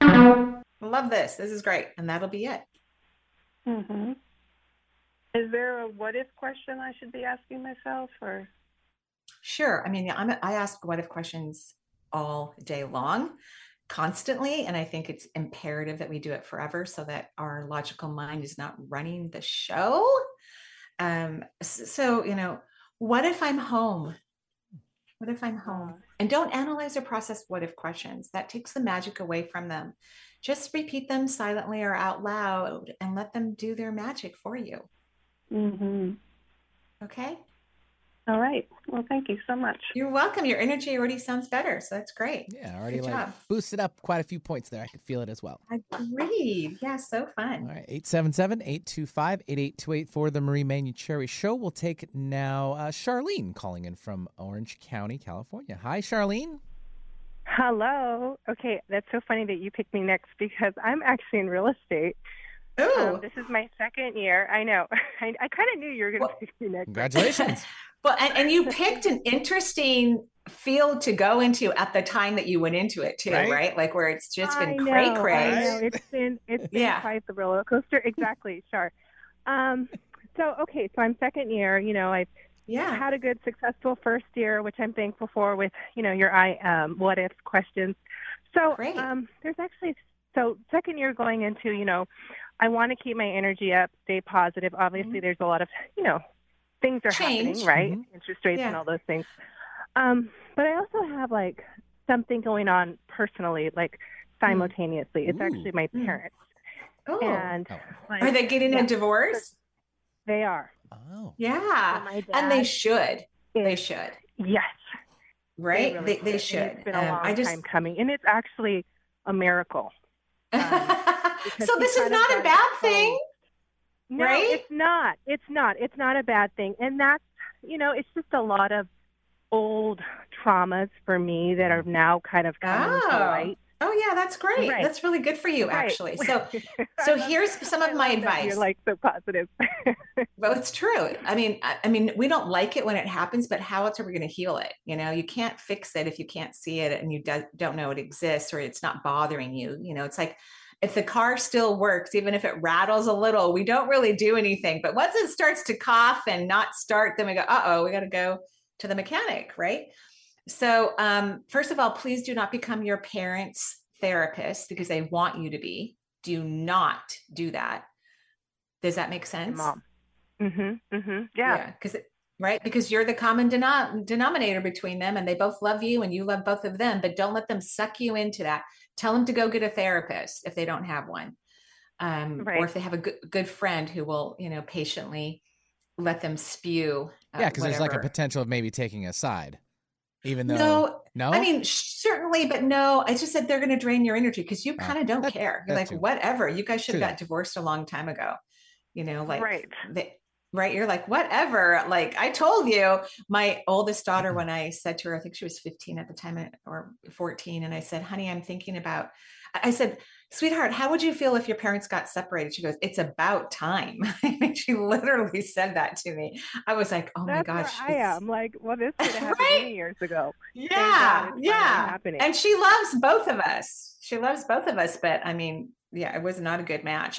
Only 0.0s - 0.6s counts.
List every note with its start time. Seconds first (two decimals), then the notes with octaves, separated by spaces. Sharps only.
0.01 D4
0.08 F#3
0.14 B3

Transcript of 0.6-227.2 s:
Love this. This is great. And that'll be it. Mm-hmm. is there a what if question i should be asking myself or? Sure. I mean I'm, i ask what if questions all day long constantly and i think it's imperative that we do it forever so that our logical mind is not running the show um so you know what if i'm home what if I'm home? And don't analyze or process what if questions. That takes the magic away from them. Just repeat them silently or out loud and let them do their magic for you. Mm-hmm. Okay. All right. Well, thank you so much. You're welcome. Your energy already sounds better, so that's great. Yeah, already Good like job. boosted up quite a few points there. I could feel it as well. Agreed. Yeah, so fun. All right, 877-825-8828 for the Marie Manuchehri Show. We'll take now uh, Charlene calling in from Orange County, California. Hi, Charlene. Hello. Okay, that's so funny that you picked me next because I'm actually in real estate. Um, this is my second year. I know. I, I kind of knew you were going to well, pick me next. Congratulations. Well, and, and you picked an interesting field to go into at the time that you went into it too, right? right? Like where it's just been cray cray. I know. It's been it's been yeah. quite the roller coaster. Exactly, sure. Um, so okay, so I'm second year. You know, I've yeah. had a good, successful first year, which I'm thankful for with, you know, your I um, what if questions. So um, there's actually, so second year going into, you know, I want to keep my energy up, stay positive. Obviously, mm-hmm. there's a lot of, you know, things are Change. happening, right? Mm-hmm. Interest rates yeah. and all those things. Um, but I also have like something going on personally, like mm. simultaneously. Mm. It's actually my mm. parents. Oh. And oh. like, are they getting yeah, a divorce? They are. Oh. Yeah. and they should. they should. Yes. Right? They, really they, they should. It's been a um, long I just... time coming. And it's actually a miracle. Um, so this is not a bad thing. No, right? it's not. It's not. It's not a bad thing. And that's, you know, it's just a lot of old traumas for me that are now kind of coming oh. to light. Oh yeah, that's great. Right. That's really good for you, right. actually. So, so here's some of my advice. You're like so positive. well, it's true. I mean, I, I, mean, we don't like it when it happens, but how else are we going to heal it? You know, you can't fix it if you can't see it and you do, don't know it exists or it's not bothering you. You know, it's like if the car still works, even if it rattles a little, we don't really do anything. But once it starts to cough and not start, then we go, uh oh, we got to go to the mechanic, right? So, um, first of all, please do not become your parents' therapist because they want you to be. Do not do that. Does that make sense? Mom. Mm-hmm. Mm-hmm. Yeah. Because yeah, right because you're the common denom- denominator between them and they both love you and you love both of them but don't let them suck you into that tell them to go get a therapist if they don't have one um, right. or if they have a good, good friend who will you know patiently let them spew uh, yeah because there's like a potential of maybe taking a side even though no, no, I mean certainly, but no. I just said they're going to drain your energy because you kind of oh, don't that, care. You're like, too. whatever. You guys should have got divorced a long time ago. You know, like right. They, right. You're like, whatever. Like I told you, my oldest daughter, when I said to her, I think she was 15 at the time eh, or 14, and I said, honey, I'm thinking about. I said, sweetheart, how would you feel if your parents got separated? She goes, it's about time. she literally said that to me. I was like, oh That's my gosh. I am like, well, this could have happened right? many years ago. Yeah. Yeah. And she loves both of us. She loves both of us. But I mean, yeah, it was not a good match.